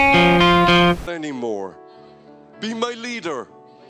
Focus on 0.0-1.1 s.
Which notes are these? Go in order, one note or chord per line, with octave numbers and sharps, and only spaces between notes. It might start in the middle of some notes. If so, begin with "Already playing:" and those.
Already playing: C#4
F3
F4
F3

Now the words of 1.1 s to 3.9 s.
anymore. Be my leader,